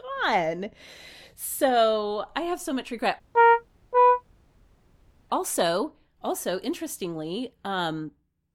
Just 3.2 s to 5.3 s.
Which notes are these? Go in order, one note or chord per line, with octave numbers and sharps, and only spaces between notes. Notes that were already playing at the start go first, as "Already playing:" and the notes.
A#4
B4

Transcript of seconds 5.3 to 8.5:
Also, also interestingly, um,